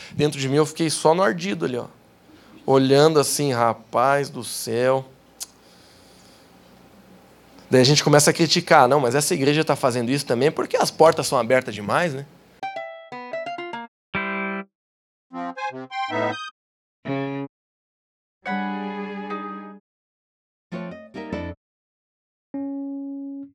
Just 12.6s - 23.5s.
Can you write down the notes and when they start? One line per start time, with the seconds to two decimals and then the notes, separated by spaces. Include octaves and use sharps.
12.63 G5
12.76 E5
13.12 B3
13.33 E5
13.46 F5
13.58 F4
13.73 A#3
14.15 G3 E4 C5
15.33 F3 C4
15.57 C5 G#5
15.71 C3
15.91 G5 C6
16.11 A2 B3 D#4 E5
16.31 D#6 G6
17.05 C#3
18.46 G3 D4 G#4 C#5 F#5 B5
19.30 D#4
20.72 F3 A3 C4 F4 B4 C#5
20.91 D#5
21.14 G3 A#3 D#4 A#4 E5
21.32 F2 D4 E4 A4 D5 D#5
22.54 C#4